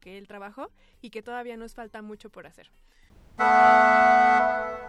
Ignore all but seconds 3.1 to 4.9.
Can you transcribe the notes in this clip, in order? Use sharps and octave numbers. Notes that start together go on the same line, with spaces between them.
A3 B3 E5 F#5